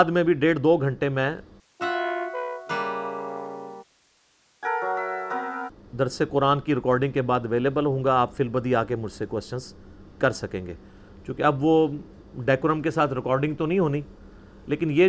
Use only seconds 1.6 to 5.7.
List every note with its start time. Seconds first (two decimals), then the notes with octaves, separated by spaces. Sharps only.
1.81 F4 F#4 E5 F#5
2.34 B4
2.69 C#3 G3 A#3 B4
4.63 A4 A#4 F#5 G#5
4.82 F#3
4.97 E5
5.30 B3 C4 A#4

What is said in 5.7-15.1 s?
درس قرآن کی ریکارڈنگ کے بعد اویلیبل ہوں گا، آپ فی البدی آ کے مجھ سے کوشچنس کر سکیں گے۔ چونکہ اب وہ ڈیکورم کے ساتھ ریکارڈنگ تو نہیں ہونی، لیکن یہ